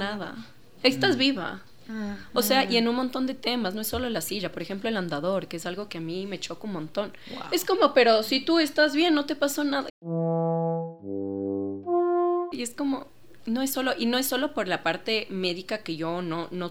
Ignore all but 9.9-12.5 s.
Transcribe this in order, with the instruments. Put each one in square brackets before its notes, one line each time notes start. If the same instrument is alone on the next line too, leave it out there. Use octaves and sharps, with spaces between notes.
[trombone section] E3
G2
F4